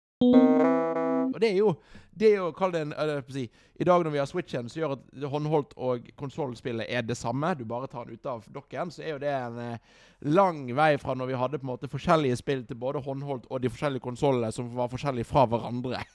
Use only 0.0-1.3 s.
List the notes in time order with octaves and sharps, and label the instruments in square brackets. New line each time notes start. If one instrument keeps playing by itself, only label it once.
[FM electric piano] B3
[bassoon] D#3 [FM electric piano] C4
[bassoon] D#3
E3
E3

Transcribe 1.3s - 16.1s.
Og det er jo, det er jo kall det en eh, si, I dag når vi har Switchen, som gjør at håndholdt og konsollspillet er det samme, du bare tar den ut av dokken, så er jo det en eh, lang vei fra når vi hadde på en måte forskjellige spill til både håndholdt og de forskjellige konsollene som var forskjellige fra hverandre.